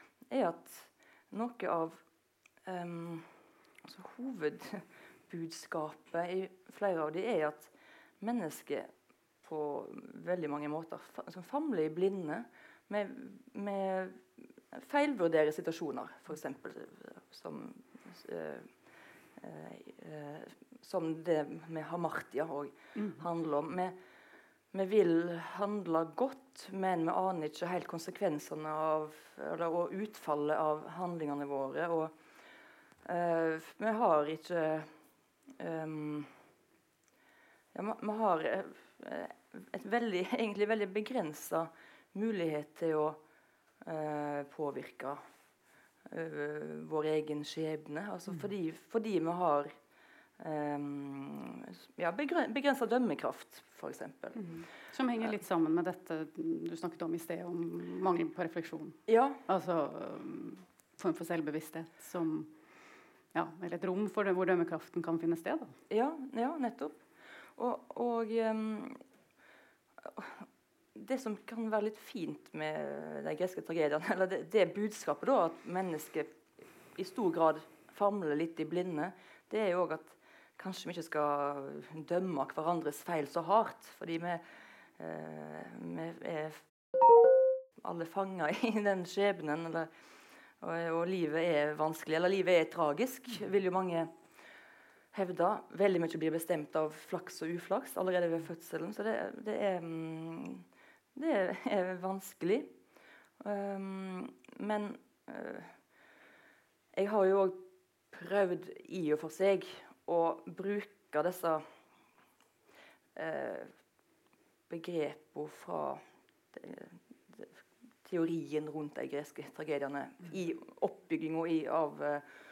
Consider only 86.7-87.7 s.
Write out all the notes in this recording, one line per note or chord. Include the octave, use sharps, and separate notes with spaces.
C5
A#5
A#4
F#5
C5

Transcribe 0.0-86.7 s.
er at noe av um, altså Hovedbudskapet i flere av dem er at mennesket på veldig mange måter altså famler i blinde med, med feilvurdere situasjoner, f.eks. Som, eh, eh, som det med hamartia òg mm. handler om. Vi, vi, vil handle godt, men vi aner ikke helt konsekvensene av, eller, og utfallet av handlingene våre. Og eh, vi har ikke um, ja, vi, vi, har eh, et veldig, egentlig veldig begrensa mulighet til å eh, påvirke eh, vår egen skjebne. Altså mm. fordi, fordi, vi har Um, ja, begrensa dømmekraft, f.eks. Mm. Som henger litt sammen med dette du snakket om i sted, om mangel på refleksjon. Ja. Altså um, form for selvbevissthet som ja, Eller et rom det, hvor dømmekraften kan finne sted. Da. Ja, ja, nettopp. Og, og um, det som kan være litt fint med de greske tragediene, eller det, det budskapet da, at mennesket i stor grad famler litt i blinde, det er jo òg at kanskje vi ikke skal dømme hverandres feil så hardt. Fordi vi, eh, vi er